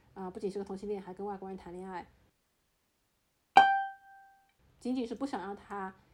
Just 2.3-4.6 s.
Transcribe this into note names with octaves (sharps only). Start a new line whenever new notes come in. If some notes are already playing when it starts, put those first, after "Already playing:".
G5